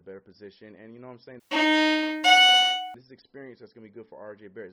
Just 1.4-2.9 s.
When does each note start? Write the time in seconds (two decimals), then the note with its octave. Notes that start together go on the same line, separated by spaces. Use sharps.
1.51 D#4
2.23 F#5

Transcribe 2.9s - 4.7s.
This is experience that's gonna be good for RJ Barrett.